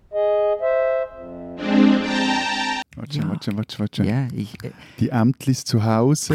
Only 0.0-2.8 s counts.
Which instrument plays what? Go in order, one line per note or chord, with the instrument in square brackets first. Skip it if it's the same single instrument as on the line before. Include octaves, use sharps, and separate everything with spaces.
[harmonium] G#4 D#5
C5 E5
F2
[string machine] G#3 C4 D4
G5 A5 A#5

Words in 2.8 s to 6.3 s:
Warte, ja. warte, warte, warte. Ja, ich, äh, die Ämtlis zu Hause.